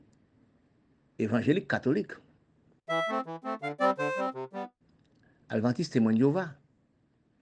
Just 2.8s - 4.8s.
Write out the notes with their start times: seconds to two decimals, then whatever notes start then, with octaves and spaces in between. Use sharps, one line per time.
2.89 E3 E5
3.08 A3 C4
3.26 E3
3.44 A3 C4
3.62 D3 F5
3.80 G3 C4 D5
3.98 D3 C5
4.16 G3 C4
4.34 C3
4.53 G3 B3